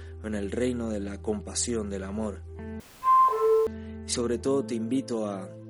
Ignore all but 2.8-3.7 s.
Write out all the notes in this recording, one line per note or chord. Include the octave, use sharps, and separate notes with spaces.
C6
A4